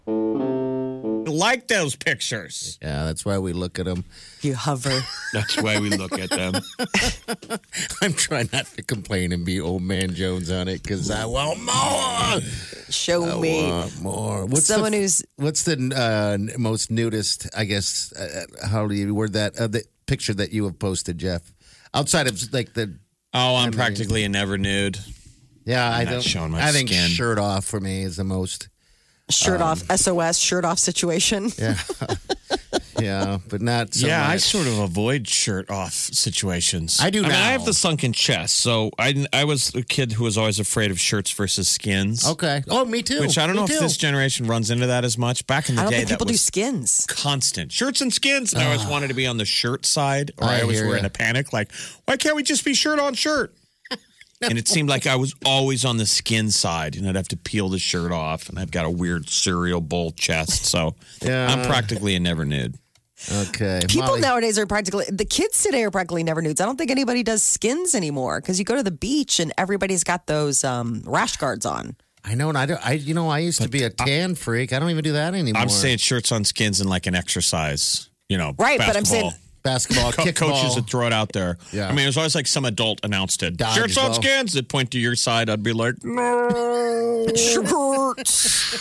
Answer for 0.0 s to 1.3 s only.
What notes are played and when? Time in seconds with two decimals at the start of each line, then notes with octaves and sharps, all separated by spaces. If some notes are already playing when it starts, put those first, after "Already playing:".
0.07 A2
0.34 C#3
0.39 C3
1.03 A2